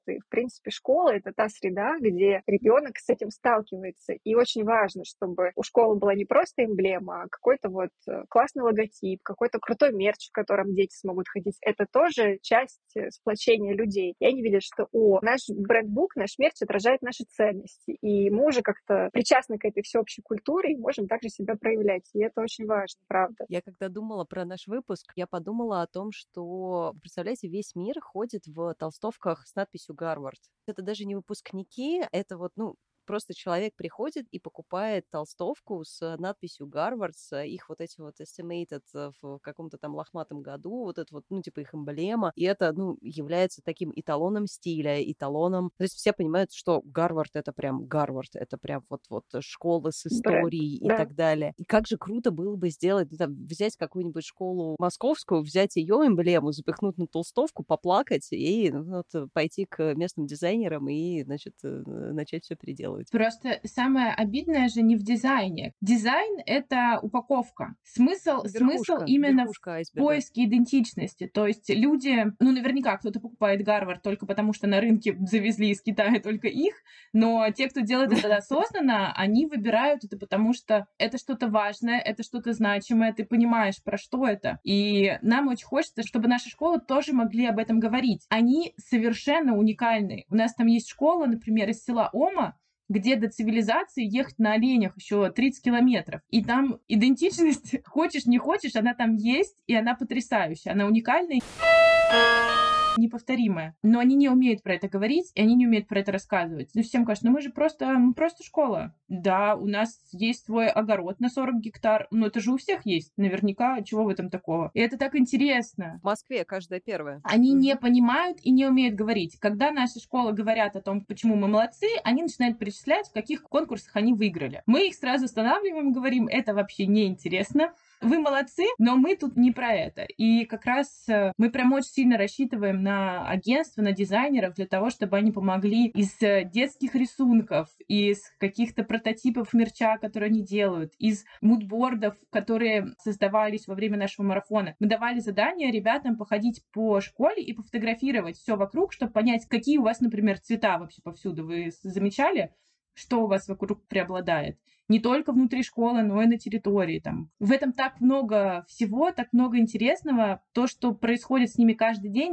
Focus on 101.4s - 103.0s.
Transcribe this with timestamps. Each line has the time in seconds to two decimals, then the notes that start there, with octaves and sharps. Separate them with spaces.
101.60 E5
102.11 A#3 G#6
102.49 D#5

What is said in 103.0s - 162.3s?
неповторимая. Но они не умеют про это говорить, и они не умеют про это рассказывать. Ну, всем кажется, ну мы же просто, мы просто школа. Да, у нас есть свой огород на 40 гектар, но это же у всех есть, наверняка, чего в этом такого. И это так интересно. В Москве каждая первая. Они не понимают и не умеют говорить. Когда наши школы говорят о том, почему мы молодцы, они начинают перечислять, в каких конкурсах они выиграли выиграли. Мы их сразу останавливаем, говорим, это вообще неинтересно, вы молодцы, но мы тут не про это. И как раз э, мы прям очень сильно рассчитываем на агентство, на дизайнеров для того, чтобы они помогли из э, детских рисунков, из каких-то прототипов мерча, которые они делают, из мудбордов, которые создавались во время нашего марафона. Мы давали задание ребятам походить по школе и пофотографировать все вокруг, чтобы понять, какие у вас, например, цвета вообще повсюду. Вы замечали? Что у вас вокруг преобладает не только внутри школы, но и на территории. Там. В этом так много всего, так много интересного, то, что происходит с ними каждый день,